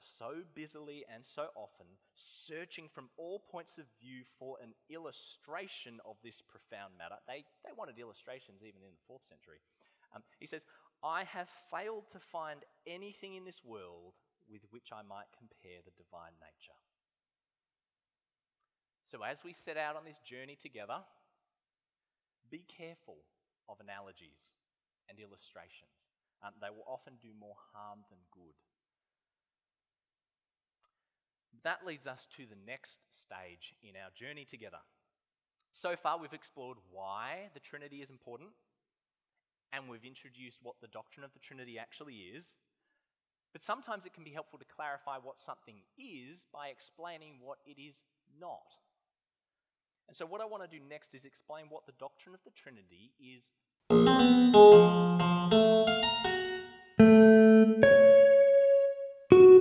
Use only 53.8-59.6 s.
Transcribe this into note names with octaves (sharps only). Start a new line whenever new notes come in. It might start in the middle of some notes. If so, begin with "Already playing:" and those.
A#1
C4
B3
G#3
F3
F3
A3
F5
A#5
F#4
A3
C#5
F#4